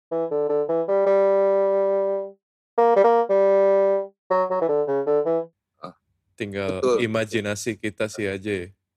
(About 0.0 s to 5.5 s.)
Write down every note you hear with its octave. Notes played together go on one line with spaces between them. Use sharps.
E3
D3
D3
E3
G3
G3
A#3
G3
A#3
G3
F#3
F#3
E3
D3
C#3
D3
E3